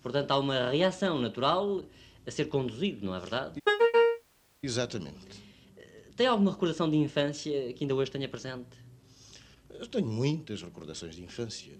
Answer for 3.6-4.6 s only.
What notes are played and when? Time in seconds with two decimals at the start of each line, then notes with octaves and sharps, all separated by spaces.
3.67 G#4
3.80 A#4
3.94 A#4